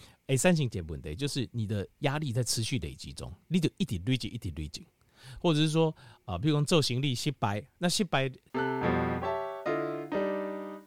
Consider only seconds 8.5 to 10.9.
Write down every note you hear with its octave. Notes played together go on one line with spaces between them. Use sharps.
C3 A4 F#6
F2 B2 F3 G3
G4 C#5 E5 A5
D3 E4 F4 D#5
G3 D4 D#4